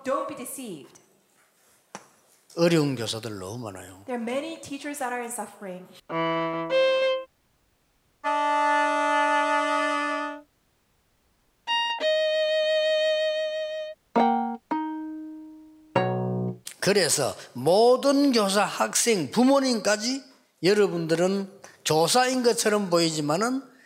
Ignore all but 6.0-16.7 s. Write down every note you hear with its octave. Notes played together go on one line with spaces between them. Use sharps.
E3
C5
D4 D#5
A#5
D#5
A#3 F#5 G5
D#4
B1 C#5 A#5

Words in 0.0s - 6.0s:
Don't be deceived. 어려운 교사들 너무 많아요. There are many teachers that are in suffering.